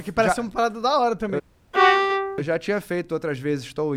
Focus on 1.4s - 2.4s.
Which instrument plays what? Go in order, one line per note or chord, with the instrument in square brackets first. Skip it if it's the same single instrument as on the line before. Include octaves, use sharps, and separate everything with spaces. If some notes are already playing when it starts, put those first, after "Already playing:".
[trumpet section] F#4 [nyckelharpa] G4